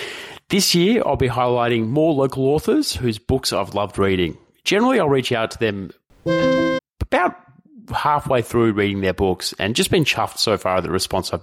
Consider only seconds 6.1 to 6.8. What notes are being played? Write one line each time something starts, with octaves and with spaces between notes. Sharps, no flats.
E3 C5
C4
E4